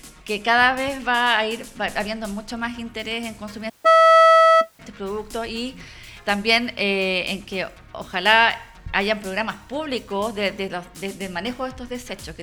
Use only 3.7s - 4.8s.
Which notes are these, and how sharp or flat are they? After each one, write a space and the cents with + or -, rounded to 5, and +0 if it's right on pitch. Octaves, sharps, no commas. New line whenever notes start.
E5 -20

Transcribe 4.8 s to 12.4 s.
este producto y también eh, en que ojalá hayan programas públicos de, de, manejo de estos desechos que